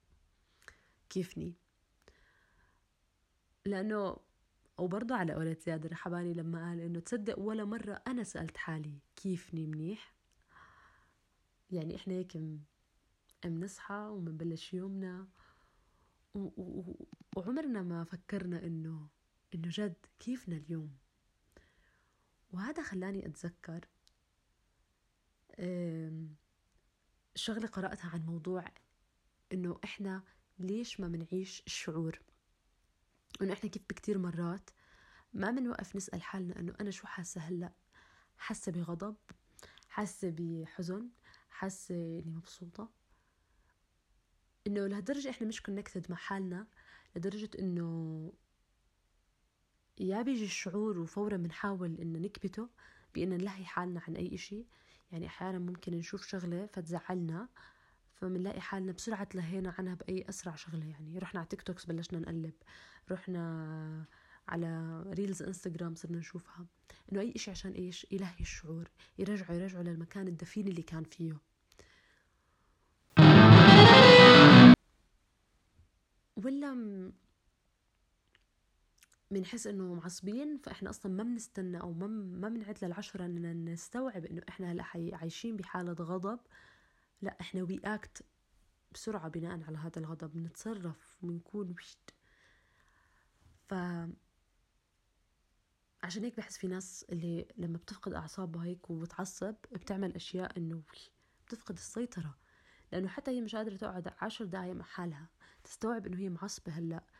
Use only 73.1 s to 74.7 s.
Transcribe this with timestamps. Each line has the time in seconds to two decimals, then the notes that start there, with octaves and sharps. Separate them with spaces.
73.19 D#3 G3
73.35 A2
73.52 E3 G3
73.68 A2 G4
73.76 G#4
73.85 E3 A#4
73.88 G3
73.93 C5
74.01 D3 B4
74.18 F#3 B3
74.34 D3
74.50 F#3 B3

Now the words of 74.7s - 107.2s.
ولا بنحس إنه معصبين فإحنا أصلا ما بنستنى أو ما ما بنعد للعشرة اننا نستوعب إنه إحنا هلأ عايشين بحالة غضب. لأ إحنا we act بسرعة بناء على هذا الغضب بنتصرف وبنكون وشت ف عشان هيك بحس في ناس اللي لما بتفقد أعصابها هيك وبتعصب بتعمل أشياء إنه بتفقد السيطرة. لأنه حتى هي مش قادرة تقعد عشر دقايق مع حالها. تستوعب إنه هي معصبة هلأ